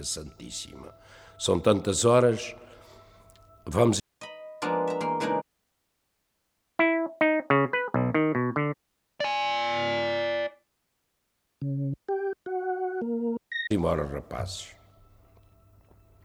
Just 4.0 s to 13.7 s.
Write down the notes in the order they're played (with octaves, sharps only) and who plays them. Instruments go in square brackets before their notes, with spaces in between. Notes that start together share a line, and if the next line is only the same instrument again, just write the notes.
[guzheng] D#5 B5
F3 G#3 A#3 B3 D4 F4
E5 A#5
E2 A#3 C6
C#3 E3 G#3 A#3 D4 D#4
[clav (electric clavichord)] E4
D#4
C#3
B4
B1
D#3
B2
D3
[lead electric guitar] D5 G#5
[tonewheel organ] C#3
G4
F#4
A#3
A#6